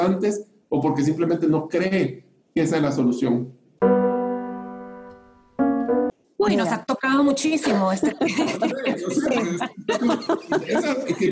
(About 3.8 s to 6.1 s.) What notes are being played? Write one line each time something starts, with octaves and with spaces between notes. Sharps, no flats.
G3 B3
A#3 C#4
B3 D4